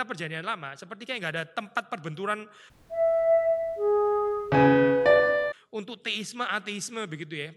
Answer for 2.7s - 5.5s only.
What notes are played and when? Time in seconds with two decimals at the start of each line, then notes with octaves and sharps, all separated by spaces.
2.91 E5
3.77 G#4
4.52 C#3 B4 G#5
5.06 D5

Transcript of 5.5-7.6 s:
untuk teisme, ateisme begitu ya.